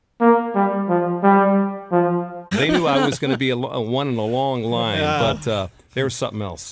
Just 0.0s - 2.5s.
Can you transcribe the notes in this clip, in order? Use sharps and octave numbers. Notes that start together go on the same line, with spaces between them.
A#3
G3
F3
G3
F3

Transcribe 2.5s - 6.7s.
They knew I was going to be a, a one in a long line, but uh, there was something else.